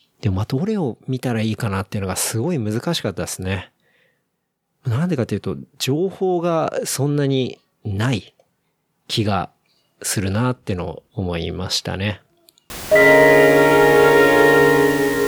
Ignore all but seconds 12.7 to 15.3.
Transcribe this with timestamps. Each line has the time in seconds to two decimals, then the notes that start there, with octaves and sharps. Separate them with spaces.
12.91 D3 C#4 F4 G#4 A#4 D#5 B6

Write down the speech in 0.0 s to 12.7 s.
でもまあどれを見たらいいかなっていうのがすごい難しかったですね。なんでかというと、情報がそんなにない気がするなってのを思いましたね。